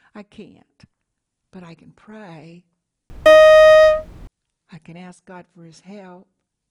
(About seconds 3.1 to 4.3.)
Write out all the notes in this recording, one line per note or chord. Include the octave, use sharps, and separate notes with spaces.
D#5